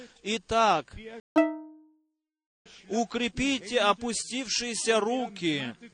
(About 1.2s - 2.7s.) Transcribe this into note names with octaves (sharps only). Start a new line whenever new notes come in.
D#4 E5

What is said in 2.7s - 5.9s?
укрепите опустившиеся руки